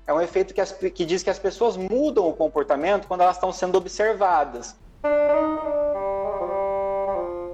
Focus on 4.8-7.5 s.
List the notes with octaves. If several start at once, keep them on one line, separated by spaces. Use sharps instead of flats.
D4
D4
D#4
D#4
D4
G3
G#3
G3
F3
G3
G3
F3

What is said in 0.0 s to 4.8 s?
É um efeito que, as, que diz que as pessoas mudam o comportamento quando elas estão sendo observadas.